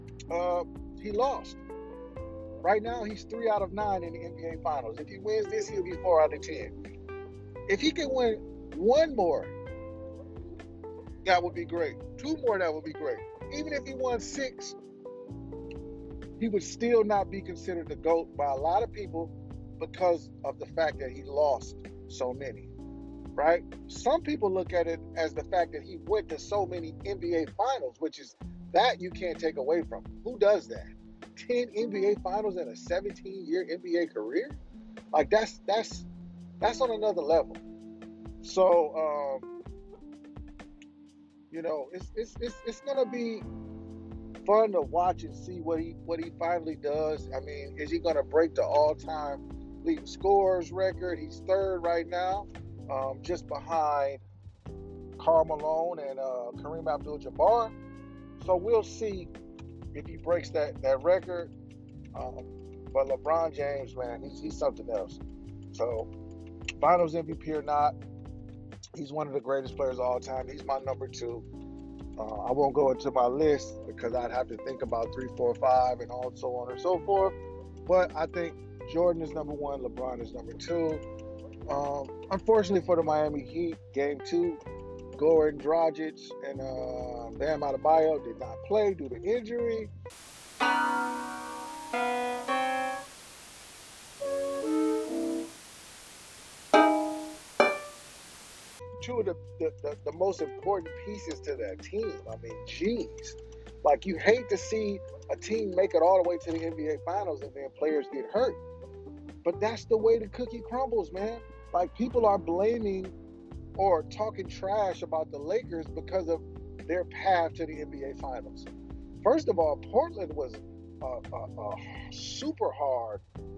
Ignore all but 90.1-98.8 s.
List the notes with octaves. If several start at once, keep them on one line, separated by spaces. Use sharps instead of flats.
B3 C#4 D#4 B5 D6 F6
B3 F5
C4 C#5
F#2 C#5
D#4 A4
A#3 C4 D4 E4
D#4 E4 G#4
D5